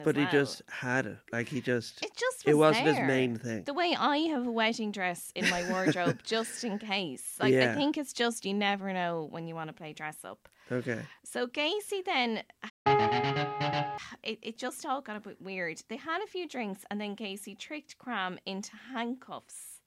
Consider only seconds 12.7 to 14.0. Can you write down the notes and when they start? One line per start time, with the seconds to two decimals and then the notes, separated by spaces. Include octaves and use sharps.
12.86 C#3 G#4
12.99 A2
13.12 B2
13.24 C#3
13.36 D3
13.61 D3
13.73 D3